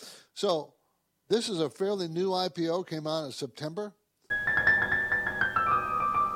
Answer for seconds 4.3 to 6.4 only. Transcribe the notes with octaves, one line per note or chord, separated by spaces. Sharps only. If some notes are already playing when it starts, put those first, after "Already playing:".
Already playing: G#6
A6
G#6
A6
G#6
A6
A6
G#6
G6
E6
D6
D#6
D6
D6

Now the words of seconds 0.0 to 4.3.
So this is a fairly new IPO, came out in September.